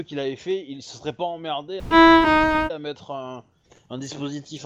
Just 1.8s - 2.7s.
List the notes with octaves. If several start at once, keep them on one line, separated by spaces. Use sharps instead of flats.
E4
D#4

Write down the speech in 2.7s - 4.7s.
à mettre un, un dispositif